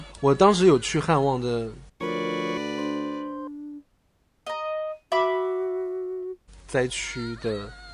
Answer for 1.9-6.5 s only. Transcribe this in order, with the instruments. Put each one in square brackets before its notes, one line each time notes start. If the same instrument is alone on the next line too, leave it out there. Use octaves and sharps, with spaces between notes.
[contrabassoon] D2 [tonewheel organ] F3 C#5 C#6 [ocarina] A#4 [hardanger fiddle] B4 D5
[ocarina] D4 [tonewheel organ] C5
[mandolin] D#5 A#5
[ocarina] F#4 [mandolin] E5 B5 D6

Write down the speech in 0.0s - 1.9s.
我当时有去汉望的